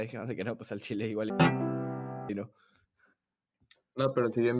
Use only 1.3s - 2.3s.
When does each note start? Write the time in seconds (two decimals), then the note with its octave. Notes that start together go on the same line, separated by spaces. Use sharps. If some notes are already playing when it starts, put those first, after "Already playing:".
Already playing: G3 B3
1.40 E2 C3
1.60 E4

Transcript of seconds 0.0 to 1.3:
dijeron que no, pues al Chile igual